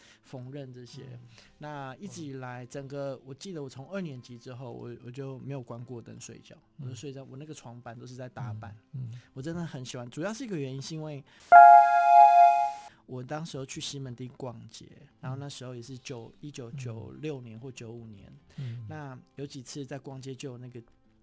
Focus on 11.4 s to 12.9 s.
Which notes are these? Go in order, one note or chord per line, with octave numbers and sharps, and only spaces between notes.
F5 G#5